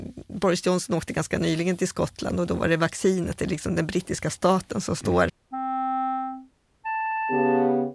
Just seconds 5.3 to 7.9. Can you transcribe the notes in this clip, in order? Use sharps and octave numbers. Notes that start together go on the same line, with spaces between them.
C4
A5
C#3 B3 G4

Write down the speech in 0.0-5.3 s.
Boris Johnson åkte ganska nyligen till Skottland och då var det vaccinet, det är liksom den brittiska staten som står mm.